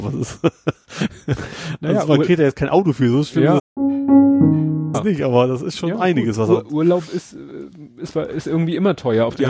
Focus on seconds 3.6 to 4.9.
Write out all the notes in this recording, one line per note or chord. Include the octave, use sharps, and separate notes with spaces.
C#4
C#4
D#3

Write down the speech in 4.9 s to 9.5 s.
es nicht, aber das ist schon Ja, einiges. Was Ur Urlaub ist, äh, ist, ist irgendwie immer teuer auf die Ja.